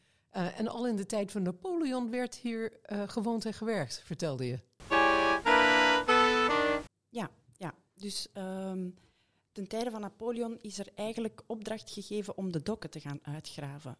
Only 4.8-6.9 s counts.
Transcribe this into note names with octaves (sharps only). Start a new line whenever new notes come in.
G#3 E4 G4 C#5 D5 G#5
A#3 D4 E4 A#4 B4
B3 A4
D#3 D4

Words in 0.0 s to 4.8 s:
Eh, en al in de tijd van Napoleon werd hier gewoond en gewerkt, vertelde je.